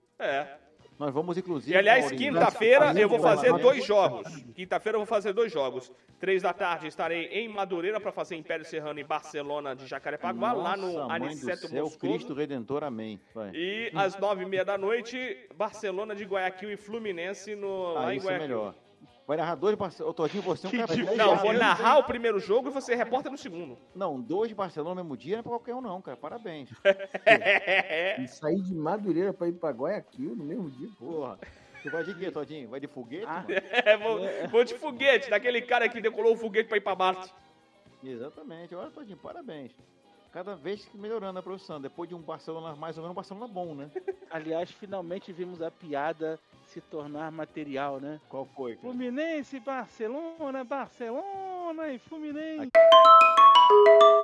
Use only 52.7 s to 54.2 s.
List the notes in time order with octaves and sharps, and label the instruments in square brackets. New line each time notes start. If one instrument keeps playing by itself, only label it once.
[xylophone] E5
C6
E6
D#7
C#6
B5
G#4
E5
D6